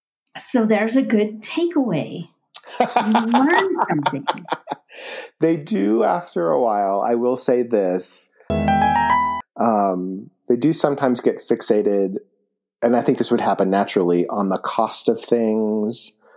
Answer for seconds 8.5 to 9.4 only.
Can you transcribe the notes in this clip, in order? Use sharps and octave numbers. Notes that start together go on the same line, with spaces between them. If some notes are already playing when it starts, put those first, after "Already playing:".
Already playing: E2 D#3 G#3 B3 E5
G5
G#5
A#5
B5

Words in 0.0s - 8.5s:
So there's a good takeaway. You learn something. they do after a while. I will say this: